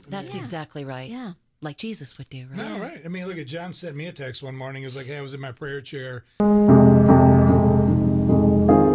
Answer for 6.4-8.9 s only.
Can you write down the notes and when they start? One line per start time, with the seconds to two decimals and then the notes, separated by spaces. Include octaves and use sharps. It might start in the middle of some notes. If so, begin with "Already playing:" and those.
Already playing: G#3
6.68 F2 C3 G#3
7.08 F2 C3 G#3
7.48 F2 C3 G#3
7.88 F2 C3 G#3 D#4
8.28 F2 C3 G#3 D#4
8.68 D#3 C4 F4 G#4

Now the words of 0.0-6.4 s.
That's exactly right. Yeah. Like Jesus would do, right? No, right. I mean, look at John sent me a text one morning. He was like, "Hey, I was in my prayer chair.